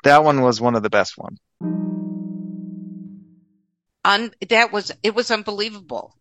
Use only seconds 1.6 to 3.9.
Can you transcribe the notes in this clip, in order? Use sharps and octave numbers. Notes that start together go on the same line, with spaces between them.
F3 G3 D#4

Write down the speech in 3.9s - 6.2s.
un, that was it was unbelievable.